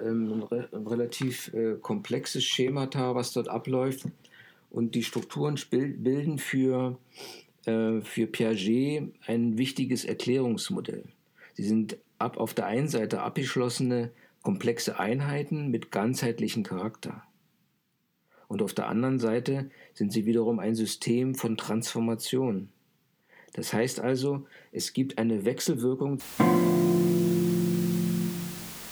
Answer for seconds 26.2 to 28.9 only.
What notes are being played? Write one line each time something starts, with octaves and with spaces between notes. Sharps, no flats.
A2 D3 F3 B3